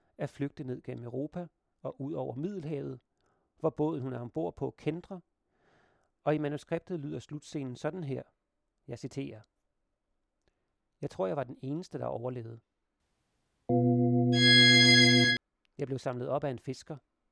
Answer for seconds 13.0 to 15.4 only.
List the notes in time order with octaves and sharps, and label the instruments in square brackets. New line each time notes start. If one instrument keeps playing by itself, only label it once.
[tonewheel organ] B2 B3 F4
[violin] G#6 C7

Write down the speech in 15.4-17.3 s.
Jeg blev samlet op af en fisker